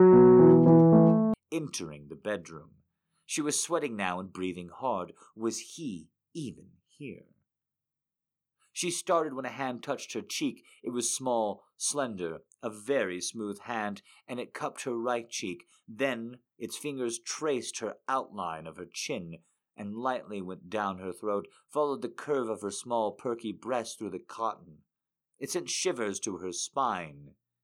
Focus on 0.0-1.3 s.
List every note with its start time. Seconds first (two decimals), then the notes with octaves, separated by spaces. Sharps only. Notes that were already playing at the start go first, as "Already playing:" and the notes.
Already playing: F#3
0.13 B2
0.39 E3
0.66 E3
0.92 A3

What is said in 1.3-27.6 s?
entering the bedroom. She was sweating now and breathing hard. Was he even here? She started when a hand touched her cheek. It was small, slender, a very smooth hand, and it cupped her right cheek. Then its fingers traced her outline of her chin and lightly went down her throat, followed the curve of her small, perky breast through the cotton. It sent shivers to her spine.